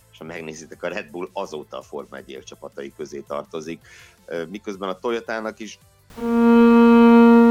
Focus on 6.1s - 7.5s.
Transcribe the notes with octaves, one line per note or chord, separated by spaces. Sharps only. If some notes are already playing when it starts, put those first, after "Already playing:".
A#3